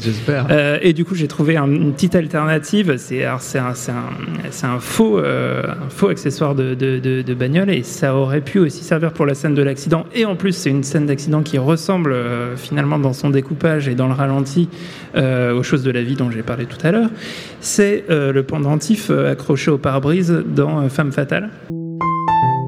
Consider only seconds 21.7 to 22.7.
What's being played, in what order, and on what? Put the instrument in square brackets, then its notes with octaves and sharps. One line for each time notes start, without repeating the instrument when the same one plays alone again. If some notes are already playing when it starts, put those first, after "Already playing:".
Already playing: [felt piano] E3
[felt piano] E3 [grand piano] C6
[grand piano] A5
[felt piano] C3